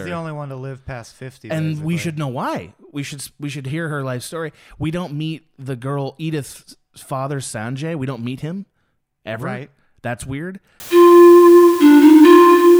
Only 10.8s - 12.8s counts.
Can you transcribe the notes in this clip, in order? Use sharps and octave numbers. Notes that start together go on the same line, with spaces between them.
F4
D4
D#4
F4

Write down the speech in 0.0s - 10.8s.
she's the only one to live past fifty, and we should know why. We should we should hear her life story. We don't meet the girl Edith's father Sanjay. We don't meet him ever. Right. That's weird.